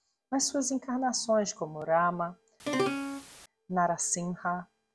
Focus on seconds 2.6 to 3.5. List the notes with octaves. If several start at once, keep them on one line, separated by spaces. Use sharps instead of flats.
D4
C4
G4
C#4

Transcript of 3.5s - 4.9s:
Narasimha,